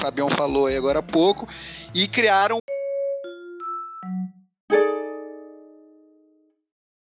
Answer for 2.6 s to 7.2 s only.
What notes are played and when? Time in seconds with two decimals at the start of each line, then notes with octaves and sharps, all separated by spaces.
2.68 C#5
3.24 F4
3.60 E6
4.03 F#3
4.70 D#4 G#4 A4 D5